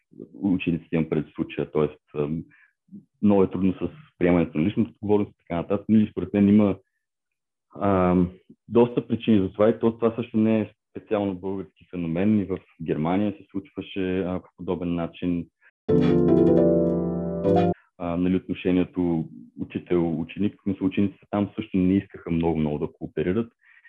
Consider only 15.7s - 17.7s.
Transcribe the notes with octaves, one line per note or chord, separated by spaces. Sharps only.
E2 D3 F3 F4 A4
F4 A4
E4 G4
F4 A4
G4 B4
B4 D5
G2 F3 B4 D5
F5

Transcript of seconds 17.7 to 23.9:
а, нали, отношението учител-ученик. Мисля, учениците там също не искаха много-много да кооперират